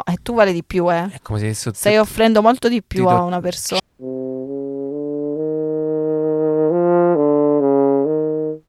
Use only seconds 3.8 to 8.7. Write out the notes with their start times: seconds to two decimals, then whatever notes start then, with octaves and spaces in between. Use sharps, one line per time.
4.02 C3
4.47 C#3
4.91 D3
5.36 D#3
6.71 F3
7.16 D3
7.60 C#3
8.06 D#3